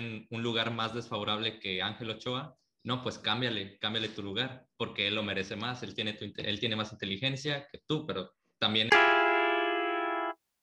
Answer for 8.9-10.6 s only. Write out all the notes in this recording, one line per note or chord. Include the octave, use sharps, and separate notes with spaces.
E4 F4 G4 G#4